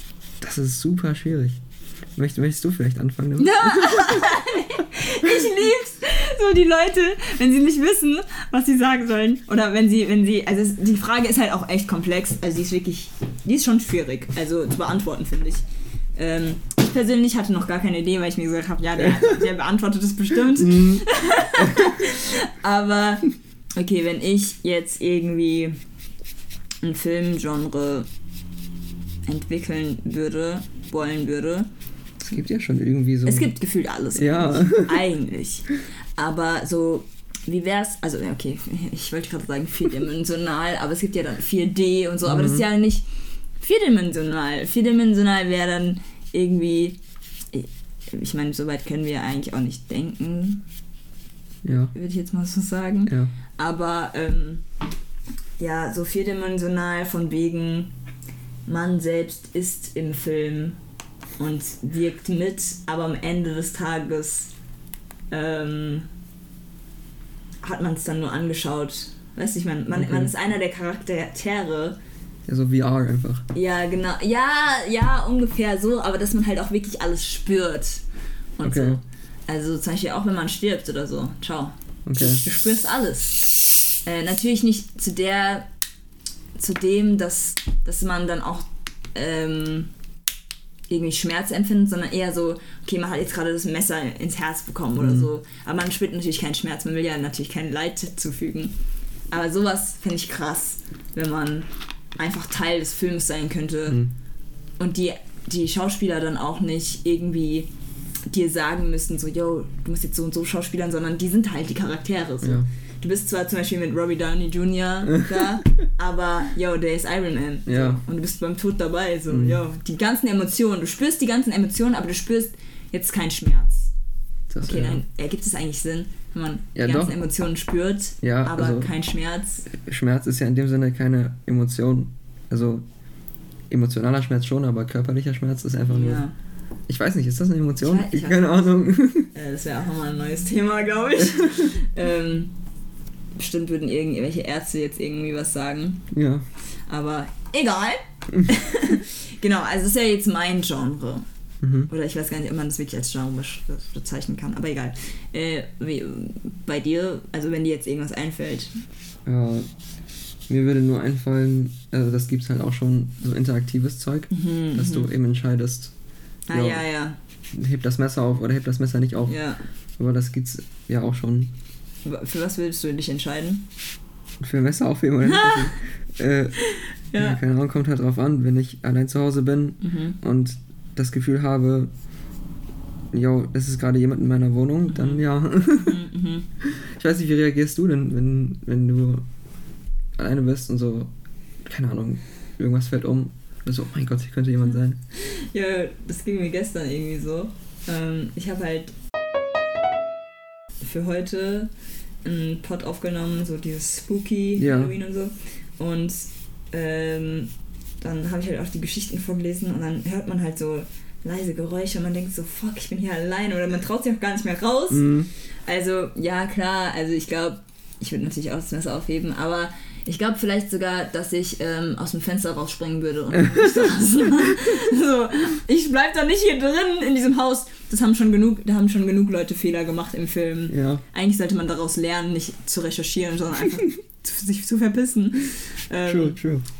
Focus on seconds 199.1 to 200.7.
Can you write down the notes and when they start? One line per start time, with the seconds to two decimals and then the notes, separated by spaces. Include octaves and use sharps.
199.14 D#5
199.34 C#5
199.55 D#5
199.75 E5
199.83 F#5
199.92 E5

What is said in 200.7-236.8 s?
für heute einen Pod aufgenommen, so dieses Spooky Ja. Halloween und so. Und ähm, dann habe ich halt auch die Geschichten vorgelesen und dann hört man halt so leise Geräusche und man denkt so, fuck, ich bin hier alleine oder man traut sich auch gar nicht mehr raus. Mhm. Also, ja, klar, also ich glaube, ich würde natürlich auch das Messer aufheben, aber ich glaube vielleicht sogar, dass ich ähm, aus dem Fenster rausspringen würde und so ich bleib da nicht hier drin in diesem Haus. Das haben schon genug, da haben schon genug Leute Fehler gemacht im Film. Ja, Eigentlich sollte man daraus lernen, nicht zu recherchieren, sondern einfach zu, sich zu verpissen. Ähm, true, true.